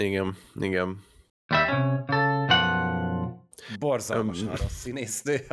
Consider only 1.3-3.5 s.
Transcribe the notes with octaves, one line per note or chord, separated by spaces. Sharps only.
D#2 G3 E5
C3 C#4
C#3 A4
B1 F#2 F3 F#5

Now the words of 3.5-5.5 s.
Borzalmasan rossz színésznő.